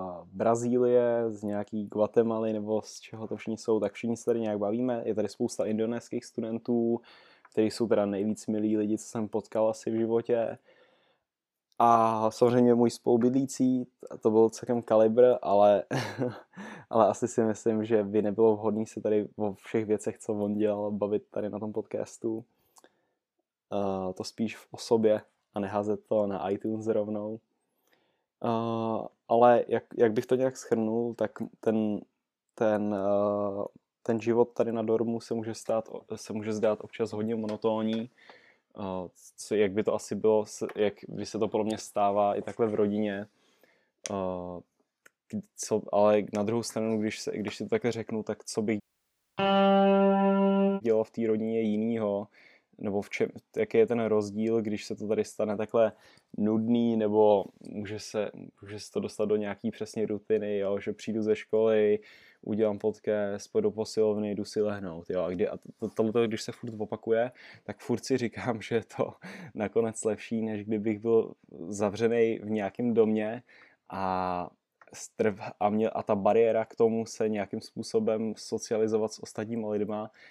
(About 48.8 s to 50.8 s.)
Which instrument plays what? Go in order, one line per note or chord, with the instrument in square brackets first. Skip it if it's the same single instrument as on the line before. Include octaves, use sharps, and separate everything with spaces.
[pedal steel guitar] G3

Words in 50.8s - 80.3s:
dělal v té rodině jinýho, nebo v čem, jaký je ten rozdíl, když se to tady stane takhle nudný, nebo může se, může se to dostat do nějaký přesně rutiny, jo, že přijdu ze školy, udělám podcast, půjdu do posilovny, jdu si lehnout. Jo. A, kdy, a to, tohle, když se furt opakuje, tak furt si říkám, že je to nakonec lepší, než kdybych byl zavřený v nějakém domě a strv a, mě, a ta bariéra k tomu se nějakým způsobem socializovat s ostatníma lidma